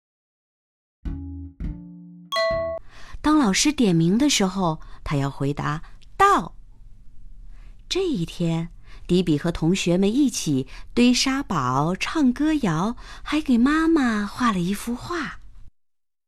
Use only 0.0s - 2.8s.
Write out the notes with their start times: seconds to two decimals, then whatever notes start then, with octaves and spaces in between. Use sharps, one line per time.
1.05 E2 C#4
1.60 F3 D4
2.32 E5 C#6
2.51 E2